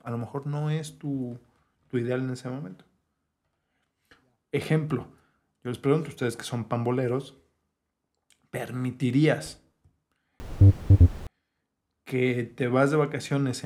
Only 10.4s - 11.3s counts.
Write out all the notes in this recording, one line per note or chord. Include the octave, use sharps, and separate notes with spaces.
G2
G2
F2